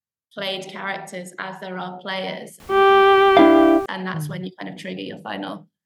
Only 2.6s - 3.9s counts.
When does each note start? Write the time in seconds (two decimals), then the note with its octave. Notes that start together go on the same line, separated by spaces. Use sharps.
2.72 G4
3.37 D4 E4 F5